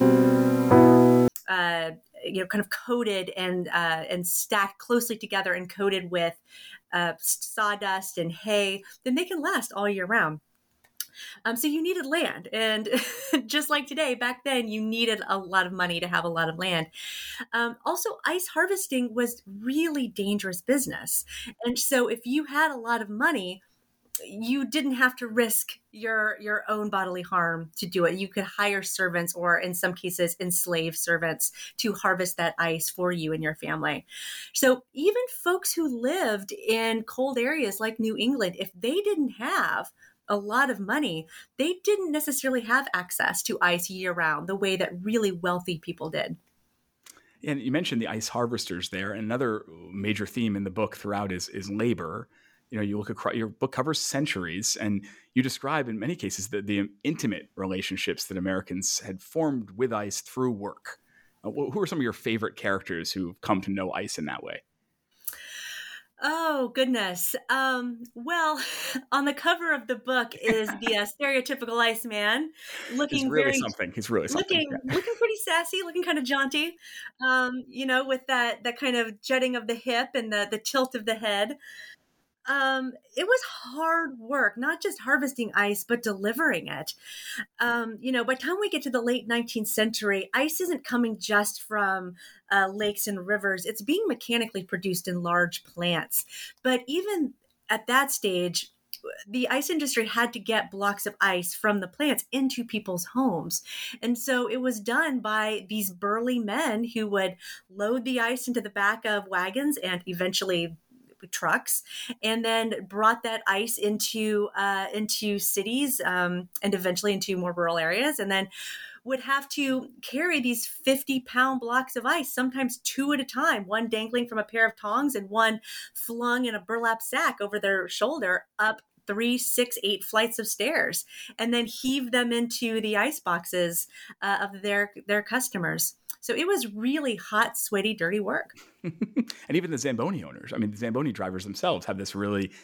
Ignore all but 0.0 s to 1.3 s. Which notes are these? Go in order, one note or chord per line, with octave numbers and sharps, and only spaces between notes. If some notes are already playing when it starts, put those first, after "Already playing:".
Already playing: B2 G3 C4
B2 B3 E4